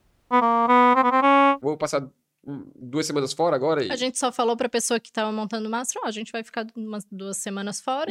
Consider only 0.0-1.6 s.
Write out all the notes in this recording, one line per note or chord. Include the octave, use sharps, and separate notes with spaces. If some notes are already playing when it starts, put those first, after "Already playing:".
B3
A#3
B3
C4
B3
C4
C#4